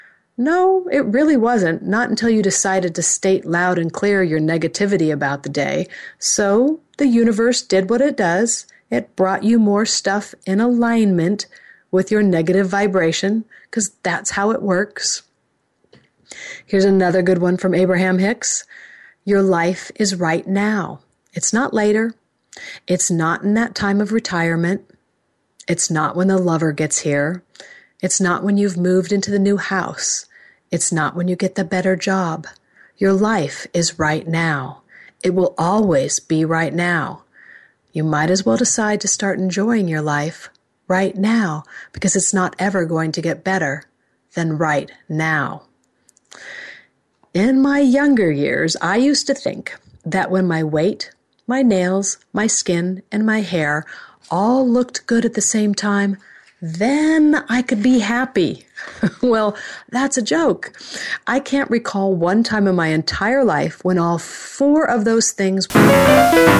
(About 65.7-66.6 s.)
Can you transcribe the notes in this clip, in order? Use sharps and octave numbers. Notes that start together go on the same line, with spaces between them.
A#2 C#3 E3 G#3
F2 C#5
G1 C4 D5
F5
E4 B4
B1 G2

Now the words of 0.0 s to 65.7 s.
No, it really wasn't, not until you decided to state loud and clear your negativity about the day. So the universe did what it does. It brought you more stuff in alignment with your negative vibration, because that's how it works. Here's another good one from Abraham Hicks. Your life is right now. It's not later. It's not in that time of retirement. It's not when the lover gets here. It's not when you've moved into the new house. It's not when you get the better job. Your life is right now. It will always be right now. You might as well decide to start enjoying your life right now because it's not ever going to get better than right now. In my younger years, I used to think that when my weight, my nails, my skin, and my hair all looked good at the same time, then I could be happy. well, that's a joke. I can't recall one time in my entire life when all four of those things